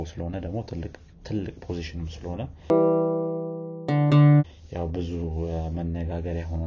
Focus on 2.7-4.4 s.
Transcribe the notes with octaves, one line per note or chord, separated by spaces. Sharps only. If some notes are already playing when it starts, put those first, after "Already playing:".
Already playing: E3 G3
D3
D3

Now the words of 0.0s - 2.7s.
ስለሆነ ደግሞ ትልቅ position ም ስለሆነ